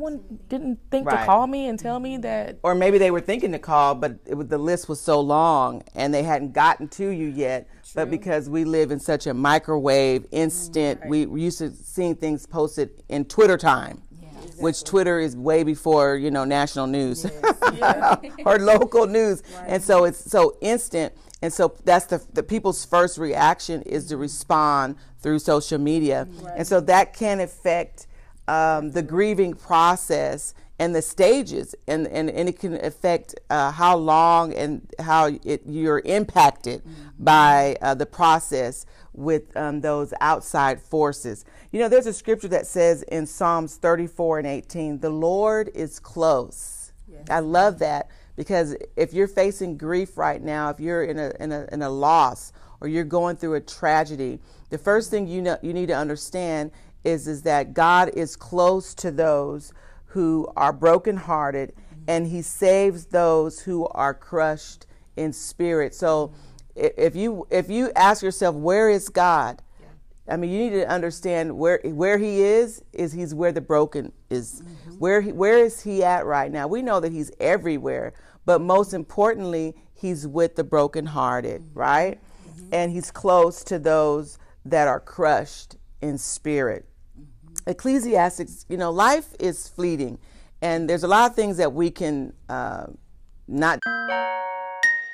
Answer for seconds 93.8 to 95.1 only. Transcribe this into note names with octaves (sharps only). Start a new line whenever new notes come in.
A#3 G6
C#5 F#5 A#5
A#6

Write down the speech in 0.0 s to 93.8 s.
one didn't think Right. to call me and tell me that. or maybe they were thinking to call, but it was, the list was so long and they hadn't gotten to you yet. But because we live in such a microwave, instant, we we used to seeing things posted in Twitter time, which Twitter is way before you know national news. Or local news, and so it's so instant. And so that's the the people's first reaction is to respond through social media, and so that can affect um, the grieving process and the stages. And, and, and it can affect uh, how long and how it, you're impacted by uh, the process with um, those outside forces. You know there's a scripture that says in psalms 34 and 18 the lord is close. I love that because if you're facing grief right now if you're in a, in a, in a loss or you're going through a tragedy the first thing you know you need to understand is is that God is close to those who are brokenhearted and he saves those who are crushed in spirit. So i- if you if you ask yourself where is God? I mean, you need to understand where where he is is he's where the broken is. Mm-hmm. Where he, where is he at right now? We know that he's everywhere, but most importantly, he's with the brokenhearted, mm-hmm. right? Mm-hmm. And he's close to those that are crushed in spirit. Ecclesiastics, you know, life is fleeting, and there's a lot of things that we can uh, not